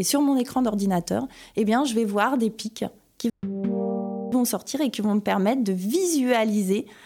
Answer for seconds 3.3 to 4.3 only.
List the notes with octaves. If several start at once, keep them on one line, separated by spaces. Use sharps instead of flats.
G3
G3 A#3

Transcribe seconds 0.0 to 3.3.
sur mon écran d'ordinateur, eh bien, je vais voir des pics qui